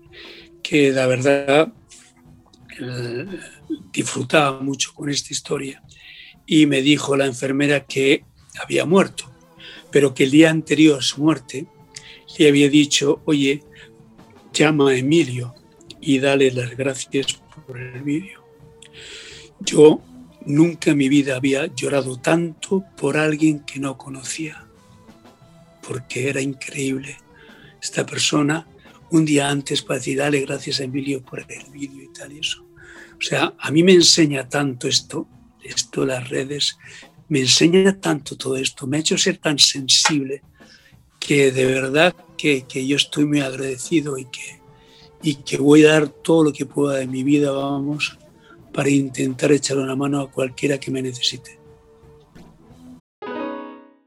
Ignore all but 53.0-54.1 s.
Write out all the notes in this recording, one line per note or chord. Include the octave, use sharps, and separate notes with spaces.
B3 C#4 D#4 G#4 B4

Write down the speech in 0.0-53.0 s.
que la verdad disfrutaba mucho con esta historia y me dijo la enfermera que había muerto, pero que el día anterior a su muerte le había dicho, oye, llama a Emilio y dale las gracias por el vídeo. Yo nunca en mi vida había llorado tanto por alguien que no conocía, porque era increíble. Esta persona, un día antes, para decir, dale gracias a Emilio por el vídeo y tal y eso. O sea, a mí me enseña tanto esto, esto las redes, me enseña tanto todo esto, me ha hecho ser tan sensible que de verdad que, que yo estoy muy agradecido y que, y que voy a dar todo lo que pueda de mi vida, vamos, para intentar echar una mano a cualquiera que me necesite.